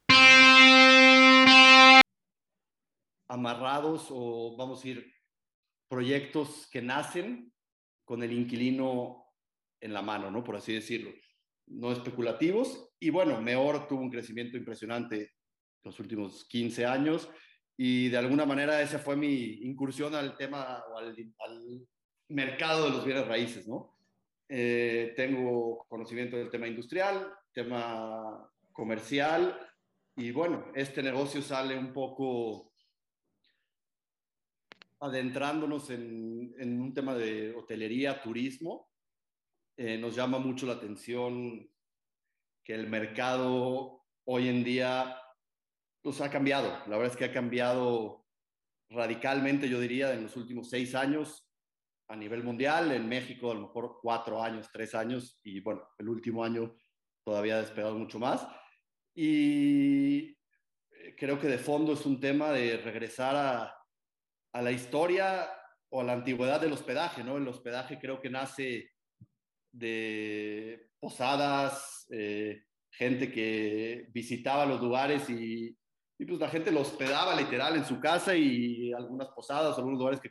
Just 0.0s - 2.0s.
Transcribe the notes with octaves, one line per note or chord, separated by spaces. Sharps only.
C4
C4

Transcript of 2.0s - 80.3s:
amarrados o vamos a ir proyectos que nacen con el inquilino en la mano, ¿no? Por así decirlo. No especulativos. Y bueno, Meor tuvo un crecimiento impresionante los últimos 15 años y de alguna manera esa fue mi incursión al tema o al, mercado de los bienes raíces, ¿no? Eh, tengo conocimiento del tema industrial, tema comercial y bueno, este negocio sale un poco adentrándonos en, en un tema de hotelería, turismo, eh, nos llama mucho la atención que el mercado hoy en día pues, ha cambiado. La verdad es que ha cambiado radicalmente, yo diría, en los últimos seis años a nivel mundial. En México, a lo mejor cuatro años, tres años, y bueno, el último año todavía ha despegado mucho más. Y eh, creo que de fondo es un tema de regresar a, a la historia o a la antigüedad del hospedaje, ¿no? El hospedaje creo que nace de posadas, eh, gente que visitaba los lugares y, pues la gente lo hospedaba literal en su casa y algunas posadas, algunos lugares que